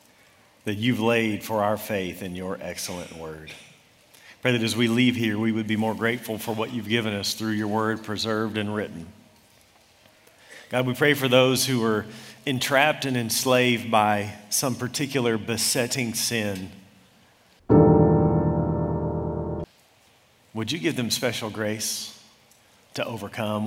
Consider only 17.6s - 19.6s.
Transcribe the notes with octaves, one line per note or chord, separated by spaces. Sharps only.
E1 G2 A#2 D#3 D4 A4